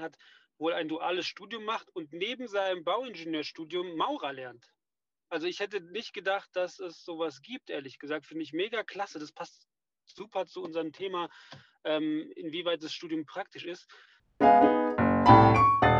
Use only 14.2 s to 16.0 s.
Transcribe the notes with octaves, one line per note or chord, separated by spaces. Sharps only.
G#3 B3 D#5 F5 G#5
B3 D#4 G#4
F#1
C2 A2 G5 A5 B5
C#6 D7
D#1 F#5 D#6 A6 C7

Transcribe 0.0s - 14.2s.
hat, wohl ein duales Studium macht und neben seinem Bauingenieurstudium Maurer lernt. Also ich hätte nicht gedacht, dass es sowas gibt, ehrlich gesagt. Finde ich mega klasse. Das passt super zu unserem Thema, ähm, inwieweit das Studium praktisch ist.